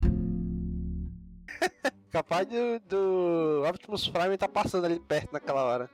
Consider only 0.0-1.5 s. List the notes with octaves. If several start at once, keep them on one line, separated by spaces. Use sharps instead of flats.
D1 F3